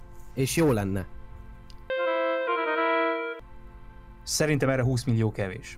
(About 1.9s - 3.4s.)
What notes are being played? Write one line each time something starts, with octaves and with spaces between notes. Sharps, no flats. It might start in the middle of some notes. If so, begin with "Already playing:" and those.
Already playing: C5
F4
E4
F4 A#4
E4
D#4
E4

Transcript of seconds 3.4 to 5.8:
Szerintem erre 20 millió kevés.